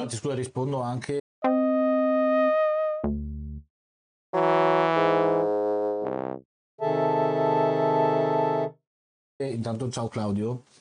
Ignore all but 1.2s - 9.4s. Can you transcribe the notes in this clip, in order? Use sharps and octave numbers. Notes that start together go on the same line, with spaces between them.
C4 D#5
D2
E3 F#3
G#2
C2
C3 D#3 G#4 A4 E5 A5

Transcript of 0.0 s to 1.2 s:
Infatti, scusa, rispondo anche.